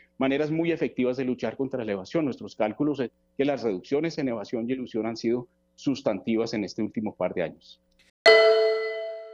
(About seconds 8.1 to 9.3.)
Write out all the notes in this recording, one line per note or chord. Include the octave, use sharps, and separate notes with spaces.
A4 E5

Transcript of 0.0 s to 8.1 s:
maneras muy efectivas de luchar contra la evasión. Nuestros cálculos es que las reducciones en evasión y ilusión han sido sustantivas en este último par de años.